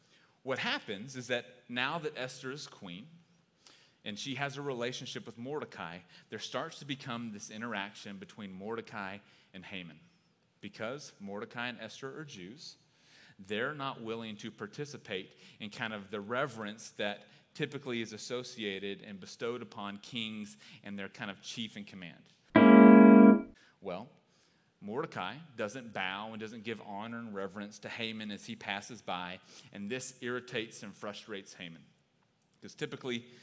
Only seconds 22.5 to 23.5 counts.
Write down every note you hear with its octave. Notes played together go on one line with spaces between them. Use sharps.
G#3 A#3 C#4 E4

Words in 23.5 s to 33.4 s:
Well, Mordecai doesn't bow and doesn't give honor and reverence to Haman as he passes by, and this irritates and frustrates Haman. Because typically,